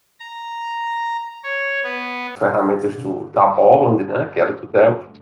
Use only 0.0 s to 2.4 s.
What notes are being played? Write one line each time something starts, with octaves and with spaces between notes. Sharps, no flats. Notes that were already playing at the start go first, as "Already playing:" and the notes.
A#5
C#5
B3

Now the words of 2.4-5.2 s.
ferramentas do, da Borland, né, que era do Delphi.